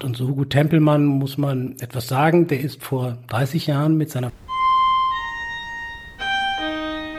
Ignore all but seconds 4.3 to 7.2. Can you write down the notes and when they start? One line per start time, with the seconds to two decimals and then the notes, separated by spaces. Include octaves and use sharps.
4.49 C6
5.12 A#5
6.19 G5
6.60 D#4